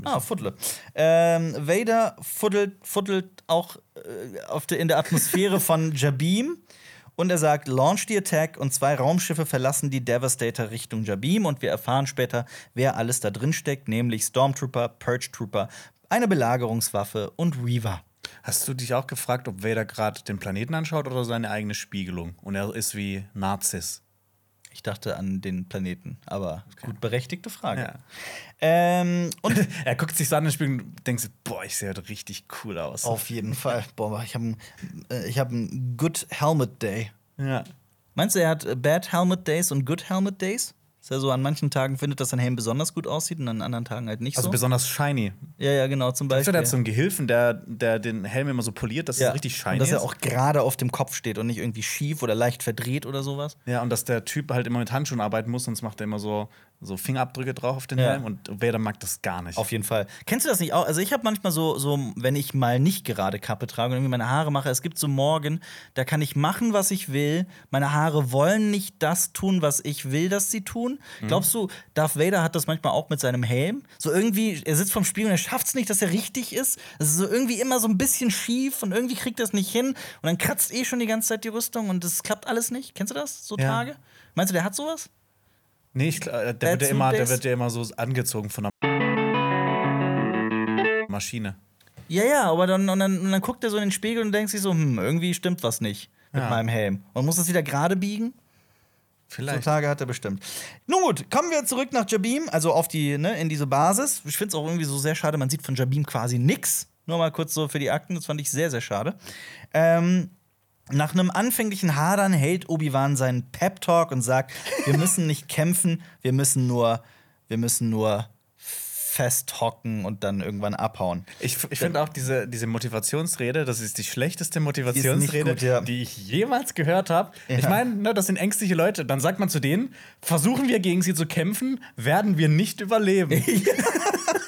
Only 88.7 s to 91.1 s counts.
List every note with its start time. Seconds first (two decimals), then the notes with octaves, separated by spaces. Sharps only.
88.83 C#3 A4
89.00 A3 B4
89.17 C#3 A4
89.33 C#3 B4
89.51 F#3
89.67 A3
89.84 C#3
90.01 F#3
90.17 A2
90.34 A2
90.51 A2
90.67 A2
90.78 G4
90.84 A3 A4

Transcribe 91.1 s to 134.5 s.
Maschine. Ja, ja, aber dann, und dann, und dann guckt er so in den Spiegel und denkt sich so, hm, irgendwie stimmt was nicht mit Ja. meinem Helm. Und muss es wieder gerade biegen? So Vielleicht. Tage hat er bestimmt. Nun gut, kommen wir zurück nach Jabim, also auf die, ne, in diese Basis. Ich finde es auch irgendwie so sehr schade, man sieht von Jabim quasi nix. Nur mal kurz so für die Akten, das fand ich sehr, sehr schade. Ähm, nach einem anfänglichen Hadern hält Obi-Wan seinen Pep-Talk und sagt, wir müssen nicht kämpfen, wir müssen nur, wir müssen nur festhocken und dann irgendwann abhauen. Ich, ich finde auch diese, diese Motivationsrede, das ist die schlechteste Motivationsrede, gut, ja. die ich jemals gehört habe. Ja. Ich meine, ne, das sind ängstliche Leute. Dann sagt man zu denen, versuchen wir gegen sie zu kämpfen, werden wir nicht überleben.